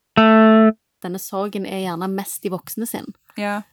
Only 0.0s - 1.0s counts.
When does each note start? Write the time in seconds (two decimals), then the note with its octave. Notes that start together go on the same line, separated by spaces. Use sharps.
0.17 A3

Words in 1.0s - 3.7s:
denne sorgen er gjerne mest de voksne sin. ja.